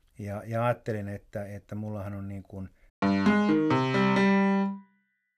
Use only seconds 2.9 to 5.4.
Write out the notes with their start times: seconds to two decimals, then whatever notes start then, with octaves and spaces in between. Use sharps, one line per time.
3.02 G2
3.26 G#3
3.49 D#3
3.70 C3
3.94 G3
4.16 G3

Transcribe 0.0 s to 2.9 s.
ja, ja ajattelin, että, että mullahan on niin kuin